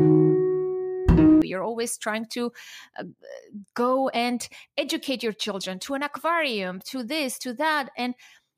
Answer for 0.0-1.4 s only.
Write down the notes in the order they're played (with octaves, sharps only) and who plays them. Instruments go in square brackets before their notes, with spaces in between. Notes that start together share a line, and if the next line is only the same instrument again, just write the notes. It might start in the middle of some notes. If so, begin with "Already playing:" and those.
Already playing: [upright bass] D#3 [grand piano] F#4
[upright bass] E3
[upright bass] D#3 [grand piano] D#4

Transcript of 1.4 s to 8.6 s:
You're always trying to uh, go and educate your children to an aquarium, to this, to that. And